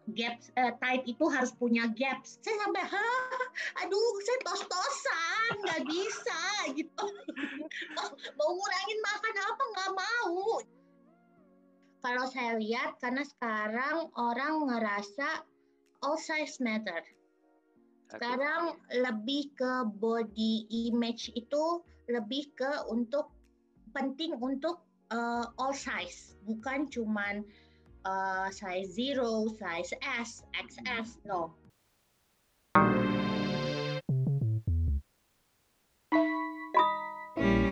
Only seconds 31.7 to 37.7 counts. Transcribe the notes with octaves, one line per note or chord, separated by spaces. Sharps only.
A#1 B2 D3 D#3 G3 C5
C3
C#3
A2
E2
C#2
D#4 E5 B5 C#6 B6
D#5 A#5 B5 D#6 B6
A#1 G3 A#3 C#4 E4